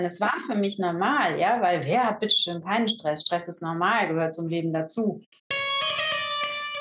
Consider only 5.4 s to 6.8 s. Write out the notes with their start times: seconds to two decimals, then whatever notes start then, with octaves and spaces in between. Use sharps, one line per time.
5.51 C#5
5.82 D#5
5.90 D5
5.98 D#5
6.12 D5
6.44 D5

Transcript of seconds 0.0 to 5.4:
Es war für mich normal, ja, weil wer hat bitte schön keinen Stress? Stress ist normal, gehört zum Leben dazu.